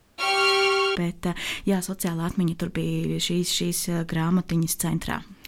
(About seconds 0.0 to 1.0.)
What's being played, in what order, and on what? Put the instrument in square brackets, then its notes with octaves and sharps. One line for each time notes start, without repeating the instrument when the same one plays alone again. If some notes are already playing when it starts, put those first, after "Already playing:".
[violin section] G4 C#6 F6